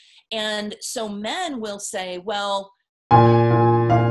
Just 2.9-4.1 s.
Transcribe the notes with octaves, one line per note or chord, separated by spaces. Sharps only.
A#2 G#5
A#2
A#2 F5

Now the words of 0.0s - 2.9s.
And so men will say, "Well,